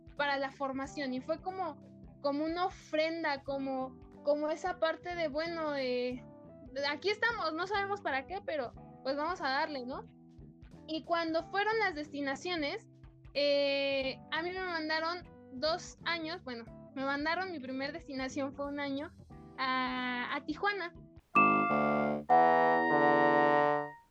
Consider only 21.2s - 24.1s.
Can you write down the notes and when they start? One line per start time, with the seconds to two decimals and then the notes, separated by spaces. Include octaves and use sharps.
21.35 G#1 F5 D6 E7
21.70 D2
22.30 E2 E3 F#5 A#5
22.91 D3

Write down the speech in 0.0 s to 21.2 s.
para la formación y fue como, como una ofrenda, como, como esa parte de, bueno, de, aquí estamos, no sabemos para qué, pero pues vamos a darle, ¿no? Y cuando fueron las destinaciones, eh, a mí me mandaron dos años, bueno, me mandaron mi primer destinación fue un año a, a Tijuana.